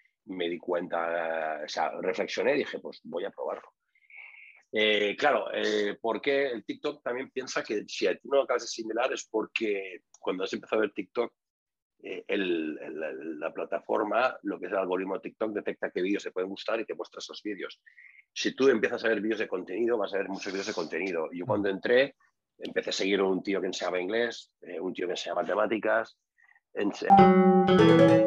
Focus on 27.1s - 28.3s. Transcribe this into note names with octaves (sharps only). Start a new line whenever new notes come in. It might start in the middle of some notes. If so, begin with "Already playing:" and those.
Already playing: G3
F#3
F#3
E3 A3
B3
C#4
E3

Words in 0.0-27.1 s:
me di cuenta, o sea, reflexioné y dije, pues voy a probarlo. Eh, claro, eh, porque el TikTok también piensa que si a ti no acabas de similar es porque cuando has empezado a ver TikTok, eh, la plataforma, lo que es el algoritmo de TikTok, detecta qué vídeos se pueden gustar y te muestra esos vídeos. Si tú empiezas a ver vídeos de contenido, vas a ver muchos vídeos de contenido. Yo cuando entré, empecé a seguir un tío que enseñaba inglés, un tío que enseñaba matemáticas.